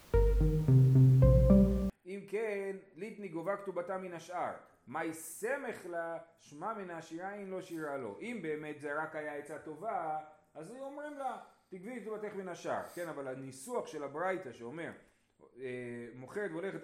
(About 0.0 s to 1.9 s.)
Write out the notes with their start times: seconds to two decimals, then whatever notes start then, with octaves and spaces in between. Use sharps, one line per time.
0.14 G1 A#4
0.41 D#3
0.68 C3
0.95 C3
1.22 A#1 C5
1.50 G3 D5